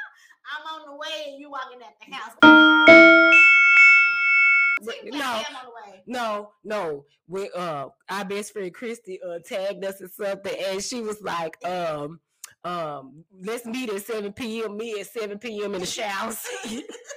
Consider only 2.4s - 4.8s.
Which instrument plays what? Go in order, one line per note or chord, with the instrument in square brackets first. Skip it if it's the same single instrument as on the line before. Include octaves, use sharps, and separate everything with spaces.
[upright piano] D#4 [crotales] F6
[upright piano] E4 [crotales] C#7
[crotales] E7
C#7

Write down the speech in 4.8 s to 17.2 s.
But no. no. On the way. No, no. When uh our best friend Christy uh tagged us or something and she was like, um, um, let's meet at 7 p.m. Me at 7 p.m. in the shower.